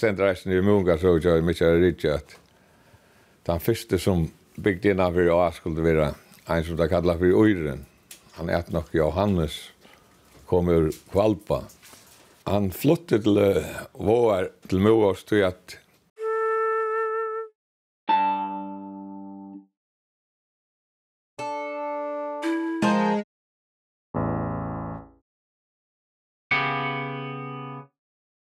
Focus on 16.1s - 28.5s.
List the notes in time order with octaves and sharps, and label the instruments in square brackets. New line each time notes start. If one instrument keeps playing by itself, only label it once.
[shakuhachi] A4
[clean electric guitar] G2 A5
[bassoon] D4 [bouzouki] A4
[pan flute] E4
[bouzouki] F3 A#4 C5 [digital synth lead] G#3 [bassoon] G#4
[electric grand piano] A1 E2
[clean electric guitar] C#3 B3 G4 F#5